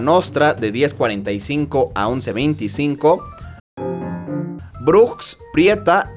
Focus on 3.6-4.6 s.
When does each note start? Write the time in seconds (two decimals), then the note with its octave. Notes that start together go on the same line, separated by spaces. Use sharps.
3.77 C3 F3 G#5
4.01 F2
4.26 D3 F3